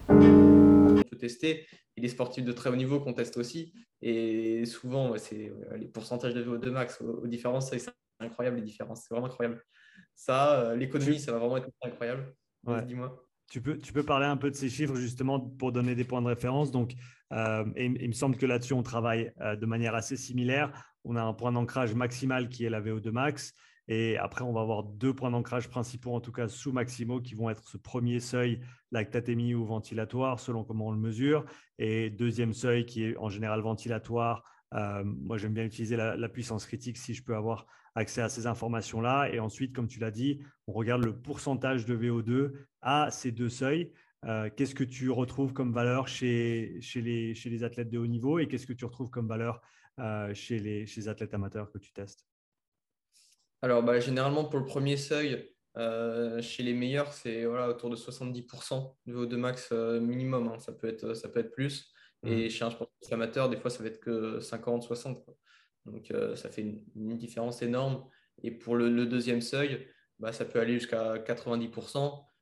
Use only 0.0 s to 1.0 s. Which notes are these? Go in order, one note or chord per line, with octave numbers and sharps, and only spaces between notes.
F#2 D3 G#3 D4
G#3